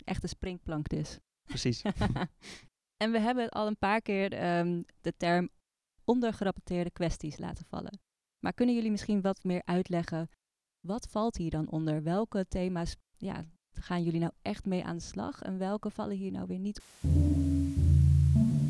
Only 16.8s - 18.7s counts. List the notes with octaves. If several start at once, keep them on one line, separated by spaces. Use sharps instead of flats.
E2 D3 C#4
D4
C#4
E2 C#3
A3
D3 A#3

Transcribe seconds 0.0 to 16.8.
Echt een springplank dus. Precies. en we hebben al een paar keer um, de term ondergerapporteerde kwesties laten vallen. Maar kunnen jullie misschien wat meer uitleggen, wat valt hier dan onder? Welke thema's ja, gaan jullie nou echt mee aan de slag en welke vallen hier nou weer niet